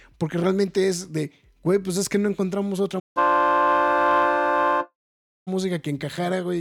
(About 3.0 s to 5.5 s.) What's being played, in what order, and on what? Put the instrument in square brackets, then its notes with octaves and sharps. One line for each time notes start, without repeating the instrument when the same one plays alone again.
[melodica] D4 F4 C5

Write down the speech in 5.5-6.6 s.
música que encajara, güey,